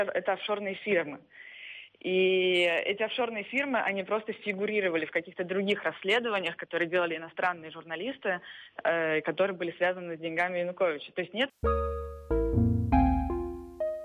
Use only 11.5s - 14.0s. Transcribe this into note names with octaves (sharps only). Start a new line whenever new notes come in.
D2 A#4 C#5 D#6
A1 E4 A#4
F2 A2 A#3
G#1 D2 C4 F5 G5 G#5
F4
D#5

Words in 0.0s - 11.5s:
это офшорные фирмы. И эти офшорные фирмы, они просто фигурировали в каких-то других расследованиях, которые делали иностранные журналисты, э, которые были связаны с деньгами Януковича. То есть нет